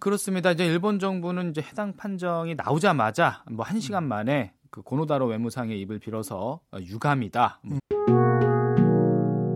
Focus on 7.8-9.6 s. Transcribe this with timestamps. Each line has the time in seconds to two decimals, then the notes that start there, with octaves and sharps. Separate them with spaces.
7.91 G#4
8.07 B2 A#3 F#4
8.41 G#4
8.77 D#3 F#3 A#3